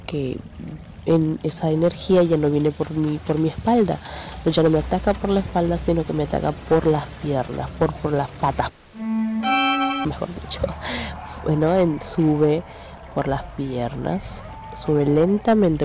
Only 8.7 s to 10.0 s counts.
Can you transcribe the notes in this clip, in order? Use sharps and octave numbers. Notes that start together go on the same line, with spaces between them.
A3
C#4 G5 E6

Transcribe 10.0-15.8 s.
mejor dicho. Bueno, en, sube por las piernas, sube lentamente